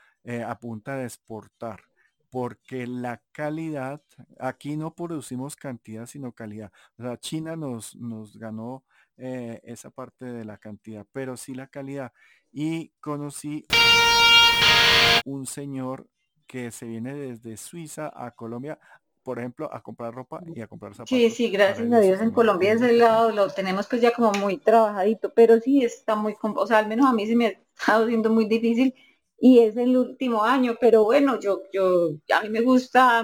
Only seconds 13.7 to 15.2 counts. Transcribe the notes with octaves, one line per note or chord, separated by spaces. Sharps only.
A#4
G#3 A#3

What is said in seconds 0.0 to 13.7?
eh, a punta de exportar, porque la calidad, aquí no producimos cantidad, sino calidad. O sea, China nos, nos ganó eh, esa parte de la cantidad, pero sí la calidad. Y conocí